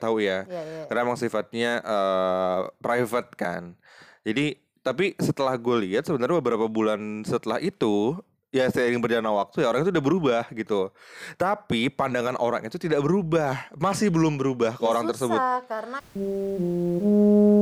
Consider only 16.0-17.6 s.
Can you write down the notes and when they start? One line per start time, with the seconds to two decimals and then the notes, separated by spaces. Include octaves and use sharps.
16.16 G3
16.58 F3
17.01 G#3